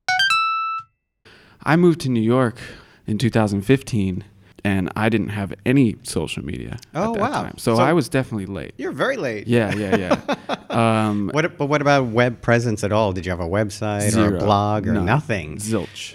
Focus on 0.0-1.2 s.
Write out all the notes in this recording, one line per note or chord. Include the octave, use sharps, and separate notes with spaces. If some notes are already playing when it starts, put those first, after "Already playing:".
F#5
G6
E6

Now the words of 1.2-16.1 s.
I moved to New York in 2015 and I didn't have any social media Oh, at that wow. time. So, So- I was definitely late. You're very late. Yeah, yeah, yeah. um, What? But what about web presence at all? Did you have a website or a blog or None. nothing? Zilch.